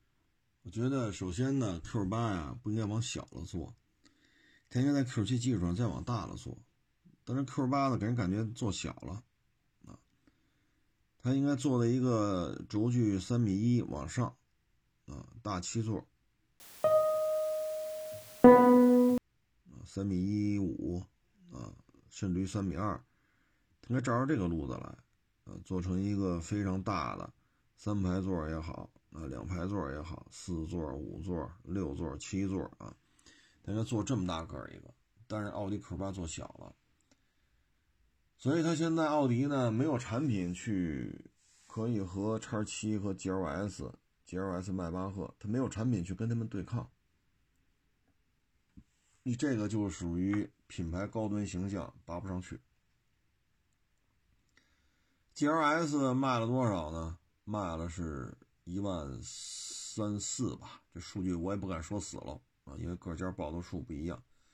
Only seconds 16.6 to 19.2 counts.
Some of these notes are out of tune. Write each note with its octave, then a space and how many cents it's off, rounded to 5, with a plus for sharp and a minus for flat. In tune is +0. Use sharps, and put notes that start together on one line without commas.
D#5 +0
B3 +0